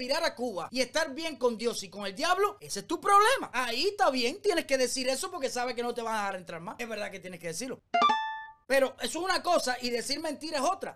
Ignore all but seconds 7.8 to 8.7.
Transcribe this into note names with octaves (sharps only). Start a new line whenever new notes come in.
F5
D6
A5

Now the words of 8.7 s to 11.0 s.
Pero eso es una cosa y decir mentira es otra.